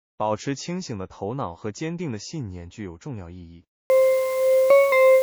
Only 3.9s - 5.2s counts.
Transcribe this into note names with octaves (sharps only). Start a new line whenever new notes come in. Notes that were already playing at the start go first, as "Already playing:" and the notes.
Already playing: C5
C#5
C5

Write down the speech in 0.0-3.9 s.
保持清醒的头脑和坚定的信念具有重要意义。